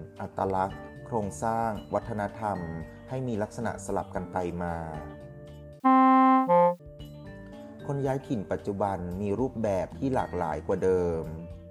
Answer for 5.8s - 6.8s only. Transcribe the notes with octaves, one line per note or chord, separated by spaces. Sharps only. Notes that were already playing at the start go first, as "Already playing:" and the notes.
C4
F3